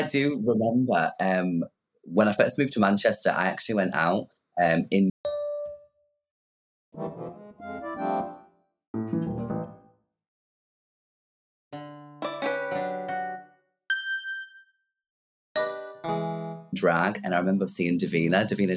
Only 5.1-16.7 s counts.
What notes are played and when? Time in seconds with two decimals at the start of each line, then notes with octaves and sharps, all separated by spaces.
5.25 D5
6.95 D#3 E3 G3 A3
7.13 B2 D3 E3 F3
7.31 G#3
7.61 F2 G#3 F5
7.82 E4 D5
7.97 F3 G3 A3 C4 D4 G5
8.94 A2
9.13 E3
9.26 D#1
9.38 A#2
9.50 A1
11.73 D3
12.22 E4 D5
12.42 C#4 G4 B4
12.71 F#3 D4
13.08 F#4
13.90 G6
15.56 D4 G4 B4 D#5
16.04 E3 G#3